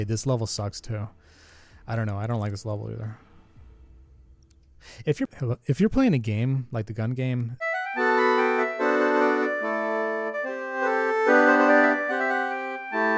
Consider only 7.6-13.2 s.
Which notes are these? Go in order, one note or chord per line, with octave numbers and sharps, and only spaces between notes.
E5
F#5
G5
B3 F#4 A4 A5
B5
G5
E5
B3 D4 F#4 A4 C5
C5
C5
D5
D5
A3 E4 A4
D5
C4 G4 C5
B4
A4
B3 D4 G4 B4
C5
C5
D5
E5
D5
C4 G4 F#5
E5
F#5
G5
A3 E4 G4 A5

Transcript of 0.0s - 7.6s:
this level sucks too. I don't know. I don't like this level either. If you're if you're playing a game like the gun game,